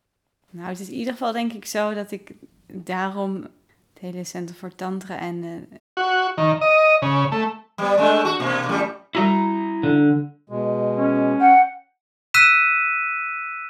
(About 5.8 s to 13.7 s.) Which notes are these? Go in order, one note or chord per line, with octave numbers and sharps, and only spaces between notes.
F#4
D#3
D#5
C#3
A3
G3 B3
G#3 A3 D4
F#4
B2 A#3
F#2 A2 G3
G3 E4 F#4 A#5
D3
B2 G#3
C#4
F#5 G5
E6 F#6 B6 D#7 E7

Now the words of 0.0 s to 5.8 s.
Nou, het is in ieder geval denk ik zo dat ik daarom het hele Centrum voor Tantra en uh,